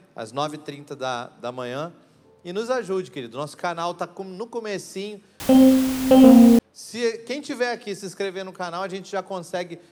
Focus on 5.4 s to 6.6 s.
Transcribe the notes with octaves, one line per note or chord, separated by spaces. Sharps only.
C4
C4
A#3